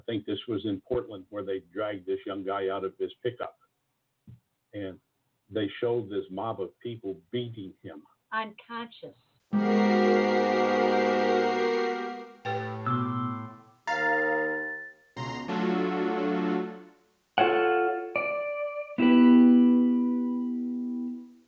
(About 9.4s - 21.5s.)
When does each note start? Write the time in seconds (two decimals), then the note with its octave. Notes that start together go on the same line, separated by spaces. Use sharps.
9.53 G#2 G#3 A#3 B3 F#4 G4 A#4 C7
12.45 A2 G4 B4 G5
12.86 B2 C6 D6 E6
13.87 D#2 F5 A#5 A6
15.16 C#2 B2 A#5 C6
15.48 F#3 A3 D4 F4 F#4 A4
17.38 F4 A4 C#5 F#5
18.16 D5
18.98 B3 E4 F4 G4 B4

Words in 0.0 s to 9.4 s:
think this was in Portland, where they dragged this young guy out of his pickup, and they showed this mob of people beating him Unconscious.